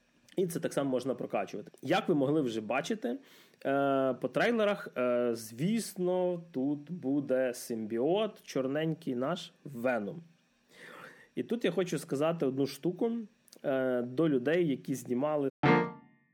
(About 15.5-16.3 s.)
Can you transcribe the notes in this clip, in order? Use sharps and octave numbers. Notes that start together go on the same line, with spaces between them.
D3 F3 A#3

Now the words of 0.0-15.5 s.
І це так само можна прокачувати. Як ви могли вже бачити е, по трейлерах, е, звісно, тут буде симбіот, чорненький наш Веном. І тут я хочу сказати одну штуку до людей, які знімали